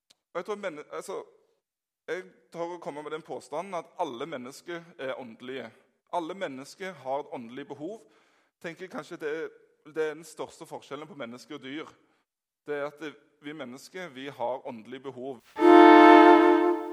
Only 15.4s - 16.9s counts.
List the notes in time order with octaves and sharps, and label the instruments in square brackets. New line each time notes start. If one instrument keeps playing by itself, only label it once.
[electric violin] D#4 A4 [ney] F4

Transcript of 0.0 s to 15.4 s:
Jeg, tror, men, altså, jeg tør å komme med den påstanden at alle mennesker er åndelige. Alle mennesker har et åndelig behov. tenker kanskje det, det er den største forskjellen på mennesker og dyr. Det er at det, vi mennesker vi har åndelige behov.